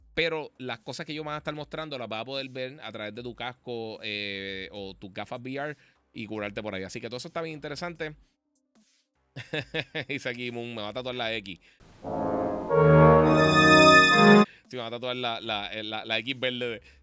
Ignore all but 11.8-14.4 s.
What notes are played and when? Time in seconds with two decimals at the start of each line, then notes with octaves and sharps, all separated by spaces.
12.04 A1 F2 G#2
12.69 D#2 A4 A#4 C#5
13.22 F#2 D#4 D#6 A6
14.10 D#3 F#3 G#3 A#3 C5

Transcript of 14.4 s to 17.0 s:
Sí, me va a tatuar la, la, X verde de,